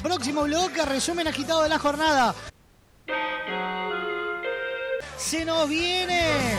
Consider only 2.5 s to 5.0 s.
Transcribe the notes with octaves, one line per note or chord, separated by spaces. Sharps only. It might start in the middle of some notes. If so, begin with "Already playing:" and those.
D#4 C5 A5
F#3 G#4
F4
A#4 C5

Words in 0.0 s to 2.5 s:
Próximo bloque, resumen agitado de la jornada.